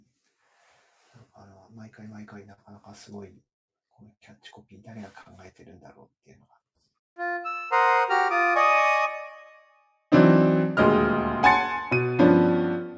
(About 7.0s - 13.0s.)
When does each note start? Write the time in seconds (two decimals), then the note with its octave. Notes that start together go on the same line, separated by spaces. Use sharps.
7.18 F4
7.45 E6
7.72 A#4 C5 F#5 A#5 C6 D#6
8.10 F#4 G4 A#5 F6
8.30 F4 D6 D#6
8.55 D5 D#5 G#5 C#6 D#6
10.12 E3 F#3 C4 D4 D#4
10.77 D#1 D2 G#3 D#5 F6
11.43 F#5 G#5 A5 C6 A6 C#7
11.91 B2 D#7
12.19 G2 F3 B3 C#4 D4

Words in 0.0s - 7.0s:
あの、毎回毎回なかなかすごい、このキャッチコピー誰が考えてるんだろうっていうのが、